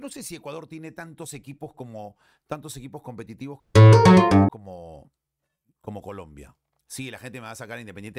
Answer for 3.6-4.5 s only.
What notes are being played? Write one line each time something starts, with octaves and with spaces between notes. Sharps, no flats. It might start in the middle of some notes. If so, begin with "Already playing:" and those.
A2
A#4
F#3
F4
G2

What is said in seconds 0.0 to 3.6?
no sé si Ecuador tiene tantos equipos como tantos equipos competitivos